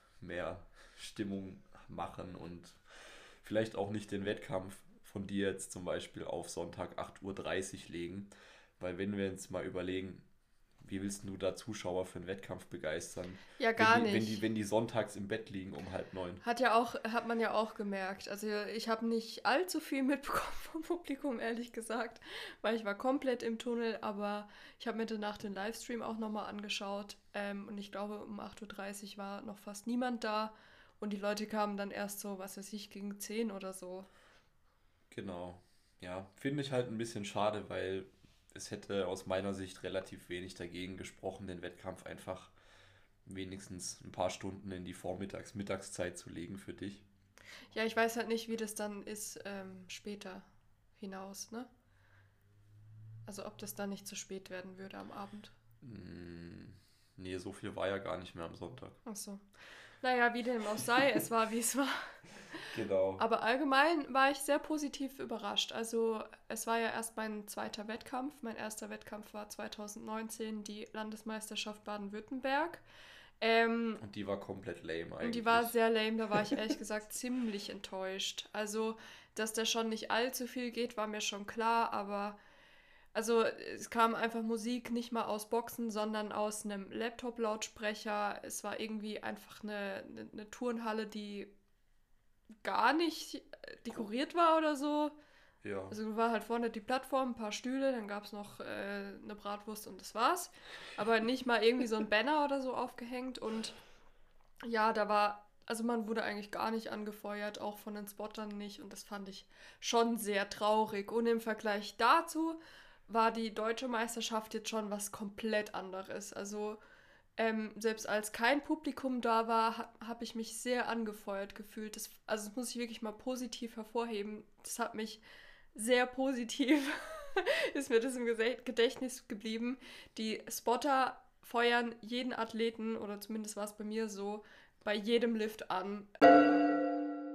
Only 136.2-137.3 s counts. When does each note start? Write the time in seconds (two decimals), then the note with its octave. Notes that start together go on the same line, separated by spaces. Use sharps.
136.22 D4 B4 C5 F5